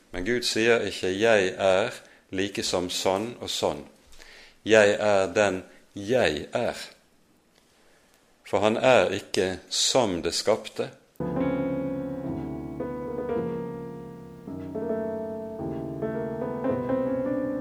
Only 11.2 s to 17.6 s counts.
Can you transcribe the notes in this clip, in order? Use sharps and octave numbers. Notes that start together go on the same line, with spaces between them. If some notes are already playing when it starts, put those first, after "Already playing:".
Already playing: D2 C#3 F3 B3
C4
C#4
D2 C3 E3
B3
A#3
B3
A#3
C#2 C#3 F3
F#2 D#3
A3
A#3
A3
D#2 C#3 E3
A3
A#3
B3
C4
C2 B2 B3
C4
C#4
D4